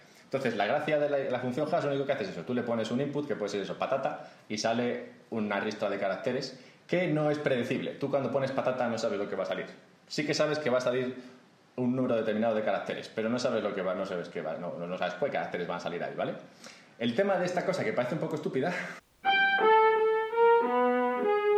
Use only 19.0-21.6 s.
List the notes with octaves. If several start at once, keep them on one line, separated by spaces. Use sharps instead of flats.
G5
A4
A4
A#4
B3
G#4